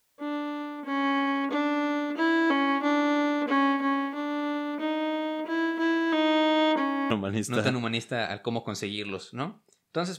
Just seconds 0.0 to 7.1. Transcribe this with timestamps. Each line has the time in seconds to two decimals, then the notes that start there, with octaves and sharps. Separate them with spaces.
0.20 D4
0.85 C#4
1.51 D4
2.17 E4
2.50 C#4
2.83 D4
3.48 C#4
3.82 C#4
4.14 D4
4.80 D#4
5.46 E4
5.79 E4
6.12 D#4
6.78 C#4